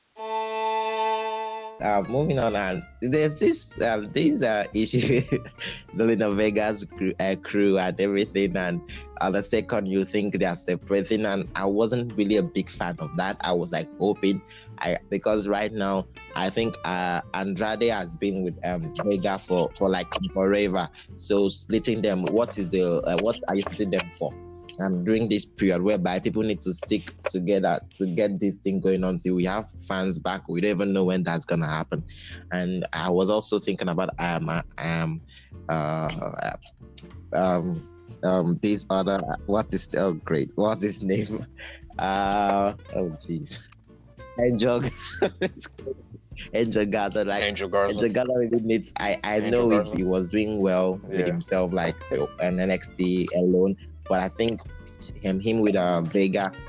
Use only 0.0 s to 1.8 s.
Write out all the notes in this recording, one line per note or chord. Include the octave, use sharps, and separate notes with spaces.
A3 A5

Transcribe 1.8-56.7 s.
Uh, moving on, and there's this um, this uh, issue, the Lina Vegas crew, uh, crew and everything, and on the second you think they're separating, and I wasn't really a big fan of that. I was like hoping, I because right now I think uh, Andrade has been with um Vega for for like forever. So splitting them, what is the uh, what are you splitting them for? And during this period whereby people need to stick together to get this thing going on till we have fans back, we don't even know when that's gonna happen. And I was also thinking about um uh, um uh um um this other what is oh great what is his name uh oh jeez Angel Angel Garza like Angel Garza. really needs. I I Angel know he, he was doing well with himself, like an NXT alone. But I think him him with uh, Vega